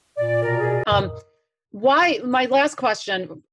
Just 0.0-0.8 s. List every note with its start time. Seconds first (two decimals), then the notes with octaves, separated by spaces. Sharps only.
0.17 A#2 D5
0.43 B2 A#4
0.60 G#4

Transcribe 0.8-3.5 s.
um, why? My last question